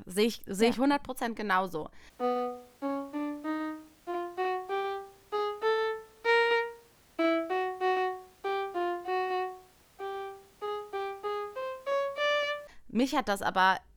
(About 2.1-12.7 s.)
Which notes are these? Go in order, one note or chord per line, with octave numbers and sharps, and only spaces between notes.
B3
C#4
D4
D#4
F4
F#4
G4
G#4
A4
A#4
E4
F#4
F#4
G4
F4
F#4
G4
G#4
G4
G#4
C5
C#5
D5